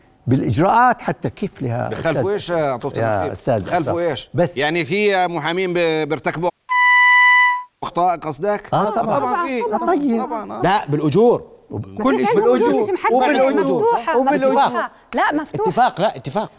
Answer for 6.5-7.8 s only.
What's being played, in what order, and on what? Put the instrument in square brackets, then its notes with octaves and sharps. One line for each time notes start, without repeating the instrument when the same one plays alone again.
[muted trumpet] B5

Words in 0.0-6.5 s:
بالإجراءات حتى كيف لها؟ بخالفوا إيش؟ يا أستاذ بخالفوا إيش؟ بس يعني في محامين بيرتكبوا